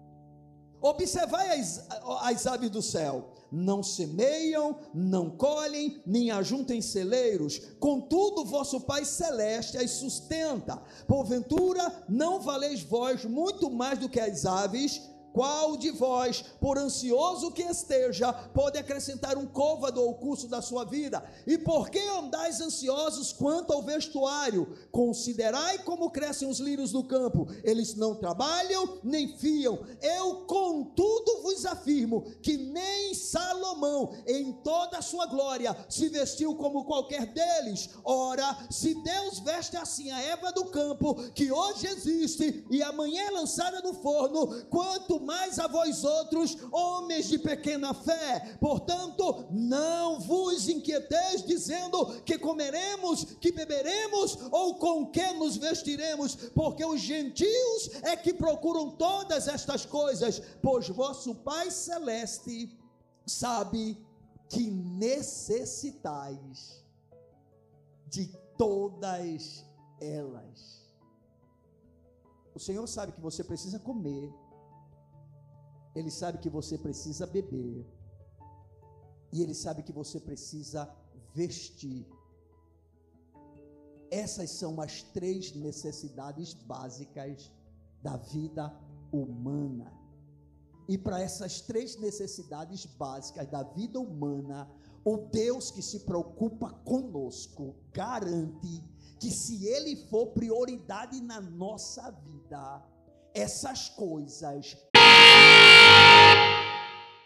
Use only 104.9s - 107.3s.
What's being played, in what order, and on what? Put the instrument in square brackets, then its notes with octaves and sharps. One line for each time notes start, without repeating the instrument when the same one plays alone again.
[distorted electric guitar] G#4 A#4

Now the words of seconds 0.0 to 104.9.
Observai as, as aves do céu: não semeiam, não colhem, nem ajuntem celeiros, contudo, vosso Pai Celeste as sustenta. Porventura, não valeis vós muito mais do que as aves? Qual de vós, por ansioso que esteja, pode acrescentar um côvado ao curso da sua vida? E por que andais ansiosos quanto ao vestuário? Considerai como crescem os lírios do campo. Eles não trabalham nem fiam. Eu, contudo, vos afirmo que nem Salomão, em toda a sua glória, se vestiu como qualquer deles. Ora, se Deus veste assim a Eva do campo, que hoje existe e amanhã é lançada no forno, quanto mais a vós outros, homens de pequena fé. Portanto, não vos inquieteis dizendo que comeremos, que beberemos ou com que nos vestiremos, porque os gentios é que procuram todas estas coisas, pois vosso Pai celeste sabe que necessitais de todas elas. O Senhor sabe que você precisa comer, ele sabe que você precisa beber. E Ele sabe que você precisa vestir. Essas são as três necessidades básicas da vida humana. E para essas três necessidades básicas da vida humana, o Deus que se preocupa conosco garante que se Ele for prioridade na nossa vida, essas coisas